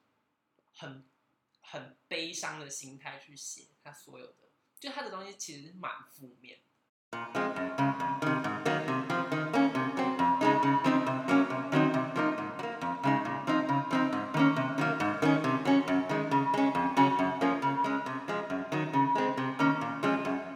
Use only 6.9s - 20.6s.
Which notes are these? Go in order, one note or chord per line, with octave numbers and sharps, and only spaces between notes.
A#2
F3 G#3 C4
F#2
C#3 G#3
F2
C3 D#3
G#2
D#3 F#3 A#3
C3
F3 C4
D#3
A#3 C#4
C3
F#3 C4
F2
C#3 G#3 D#4
C#3
F3 C4 D#4
C3
F#3 A#3 C#4
C3
D#3 F#3 C4 D#4
C3
F3 A#3 D#4
G#2
F#3
A#3
F2
C#3 G#3 D#4
A#2
F3 C4 D#4
C#3
F3 C4 D#4
G#2
D#3 A#3 C#4
C3
D#3 F#3 A#3
G#2
D#3 A#3 C#4
C3
F#3 C#4
F#2
D#3 G#3
C#3
G#3 C#4
F2
C#3 F#3 C#4
F#2
F3 A#3 C#4
C#3
G#3 C#4
C3
F3 G#3
F#2
D#3 F#3
C#3
G#3 C4
C3
D#3 A#3 C#4
A#2
F3 G#3 C#4
F#2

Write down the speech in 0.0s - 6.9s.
很很悲伤的心态去写他所有的，就他的东西其实是蛮负面，